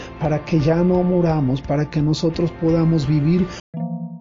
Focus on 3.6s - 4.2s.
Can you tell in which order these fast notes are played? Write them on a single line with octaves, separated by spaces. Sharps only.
E3 A#3 F3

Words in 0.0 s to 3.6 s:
para que ya no muramos, para que nosotros podamos vivir